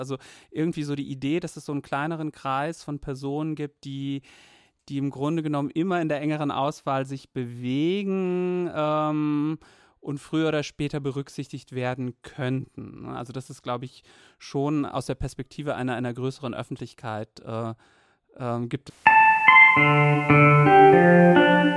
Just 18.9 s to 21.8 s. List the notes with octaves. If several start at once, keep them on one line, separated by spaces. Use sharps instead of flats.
A5
C6
D3
D3
G4
F3
D4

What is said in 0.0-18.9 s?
Also irgendwie so die Idee, dass es so einen kleineren Kreis von Personen gibt, die die im Grunde genommen immer in der engeren Auswahl sich bewegen ähm, und früher oder später berücksichtigt werden könnten. Also das ist, glaube ich, schon aus der Perspektive einer, einer größeren Öffentlichkeit äh, äh, gibt